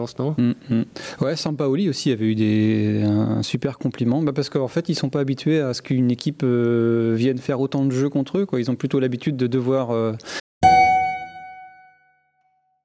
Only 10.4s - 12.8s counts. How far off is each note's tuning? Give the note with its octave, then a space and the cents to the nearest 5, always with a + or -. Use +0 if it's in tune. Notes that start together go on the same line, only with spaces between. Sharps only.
F#5 +20